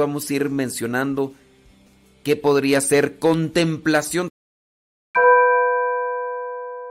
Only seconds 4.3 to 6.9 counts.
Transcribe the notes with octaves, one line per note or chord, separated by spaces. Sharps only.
B4 F5 B5 G6 D7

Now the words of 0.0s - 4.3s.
vamos a ir mencionando qué podría ser contemplación